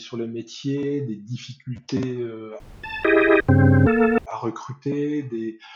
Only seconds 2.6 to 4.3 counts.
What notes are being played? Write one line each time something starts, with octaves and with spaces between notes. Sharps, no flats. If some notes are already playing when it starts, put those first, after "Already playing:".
A5
E4 G4 G#4 D#5
G2 C#3 C4
A#3 A4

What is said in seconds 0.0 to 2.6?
sur les métiers, des difficultés euh,